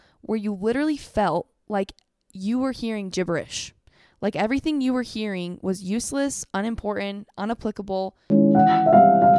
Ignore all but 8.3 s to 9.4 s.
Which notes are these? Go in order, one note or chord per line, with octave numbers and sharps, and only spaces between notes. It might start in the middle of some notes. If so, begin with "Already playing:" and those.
Already playing: D#3 G#3 C#4 E4
E3 F#5
E5
G3 C4 F5
F5